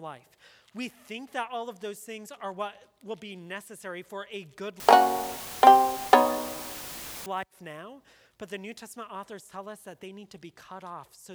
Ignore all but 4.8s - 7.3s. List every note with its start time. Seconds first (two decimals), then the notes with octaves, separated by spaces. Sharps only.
4.88 A#3 C#4 F#4
5.63 C4 G4
6.13 B3 D#4 C#5